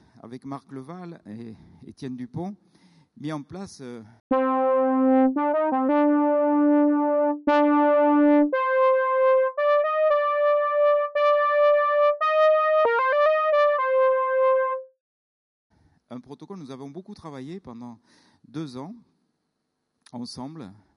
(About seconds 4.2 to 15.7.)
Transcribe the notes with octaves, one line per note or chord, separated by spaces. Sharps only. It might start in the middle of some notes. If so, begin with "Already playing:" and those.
C4
D4
D#4
C4
D4
D4
C5
D5
D#5
D5
D5
D#5
A#4
C5
D5
D#5
D5
C5